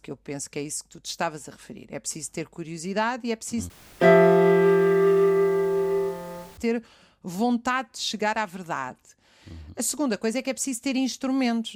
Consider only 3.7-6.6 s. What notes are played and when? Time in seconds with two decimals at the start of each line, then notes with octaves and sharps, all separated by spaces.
4.01 F3 G4 E5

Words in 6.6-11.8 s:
ter vontade de chegar à verdade. Uhum. A segunda coisa é que é preciso ter instrumentos,